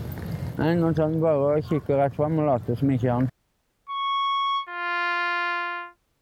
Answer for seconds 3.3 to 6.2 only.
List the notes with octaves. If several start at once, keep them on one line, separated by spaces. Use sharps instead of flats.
C#6
F4